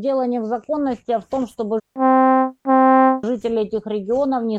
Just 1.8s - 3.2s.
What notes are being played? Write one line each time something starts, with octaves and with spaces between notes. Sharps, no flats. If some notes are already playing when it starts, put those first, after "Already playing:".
C4
C4